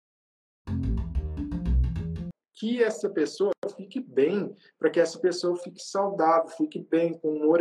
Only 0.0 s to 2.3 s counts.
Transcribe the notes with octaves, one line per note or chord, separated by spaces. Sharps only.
F1
A1
E2
D#2
D4
F3
B1
E3
E2
F3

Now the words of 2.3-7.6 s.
que essa pessoa fique bem, para que essa pessoa fique saudável, fique bem, com humor